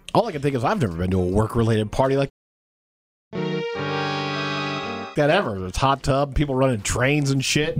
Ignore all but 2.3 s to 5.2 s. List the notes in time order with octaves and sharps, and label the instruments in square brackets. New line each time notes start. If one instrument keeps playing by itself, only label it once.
[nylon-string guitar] D#3 F#3 A3 [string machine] A#4
[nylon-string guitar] G2 D3 [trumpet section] G#3 C#4 G4
[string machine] E5 D#6
[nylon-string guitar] G2 A#3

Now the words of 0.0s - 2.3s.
All I can think of is I've never been to a work related party like